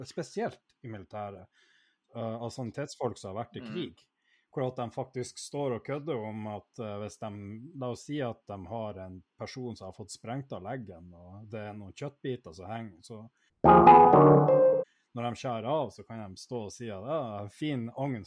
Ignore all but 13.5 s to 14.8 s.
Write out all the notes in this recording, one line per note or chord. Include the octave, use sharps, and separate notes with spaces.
D#2 F3 G#4
B3 G#4 G#5
D3 D#3 F#3
C5